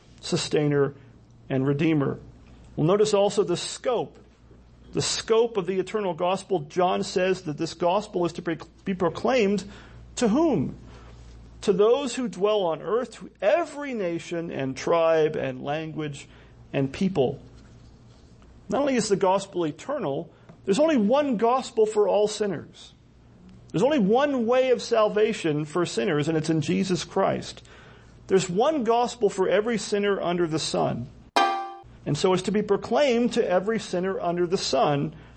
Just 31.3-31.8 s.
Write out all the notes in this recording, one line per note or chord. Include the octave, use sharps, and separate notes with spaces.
F4 G4